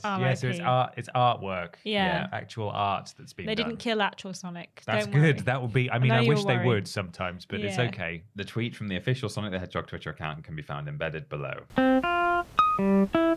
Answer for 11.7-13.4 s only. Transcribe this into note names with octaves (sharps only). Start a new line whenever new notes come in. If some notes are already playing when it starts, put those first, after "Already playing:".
C4
F4
D#6
G3
E4